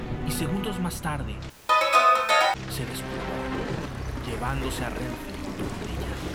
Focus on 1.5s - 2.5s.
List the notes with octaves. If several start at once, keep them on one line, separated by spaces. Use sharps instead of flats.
B4 D#5 A5
C#5 E6
B3 C5 E5 D#6
A3
A4 C#5 D#5 F5
F#4 G5 B5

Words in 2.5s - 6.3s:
se desplomó, llevándose a Renfield con ella.